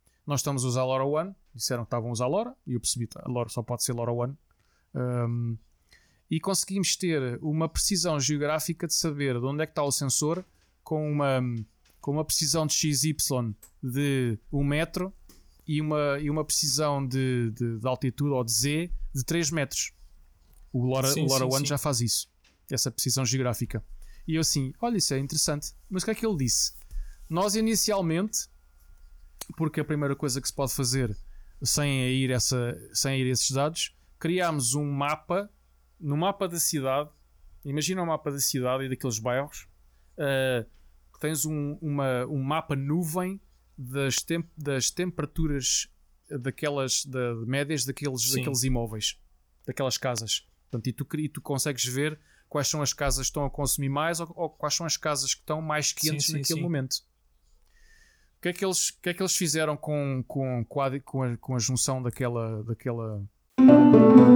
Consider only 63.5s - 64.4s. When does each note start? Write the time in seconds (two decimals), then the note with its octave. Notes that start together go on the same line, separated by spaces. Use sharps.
63.58 C4
63.68 B2 D4
63.92 B2 A3
64.10 C4
64.17 B2 B3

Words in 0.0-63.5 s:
nós estamos a usar a LoRa One, disseram que estavam a usar a LoRa, e eu percebi, a LoRa só pode ser LoRa One, um, e conseguimos ter uma precisão geográfica de saber de onde é que está o sensor com uma, com uma precisão de XY de 1 metro e uma, e uma precisão de, de, de altitude ou de Z de 3 metros. O Lora, sim, o Lora sim, One sim. já faz isso, essa precisão geográfica. E eu assim, olha, isso é interessante. Mas o que é que ele disse? Nós inicialmente, porque a primeira coisa que se pode fazer sem ir, essa, sem ir esses dados, criámos um mapa, no mapa da cidade, imagina um mapa da cidade e daqueles bairros, uh, tens um, uma, um mapa nuvem das, temp das temperaturas daquelas da, médias daqueles, daqueles imóveis, daquelas casas. Portanto, e tu, e tu consegues ver quais são as casas que estão a consumir mais ou, ou quais são as casas que estão mais quentes sim, sim, naquele sim. momento. O que, é que eles, o que é que eles fizeram com, com, com, a, com, a, com a junção daquela, daquela,